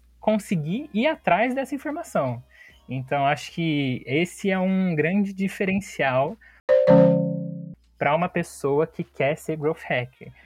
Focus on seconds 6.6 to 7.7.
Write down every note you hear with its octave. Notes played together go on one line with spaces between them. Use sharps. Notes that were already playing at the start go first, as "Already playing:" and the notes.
C5 D5
D3 F3 G#3 C#4 C5 D5
C5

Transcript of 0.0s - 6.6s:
conseguir ir atrás dessa informação. Então, acho que esse é um grande diferencial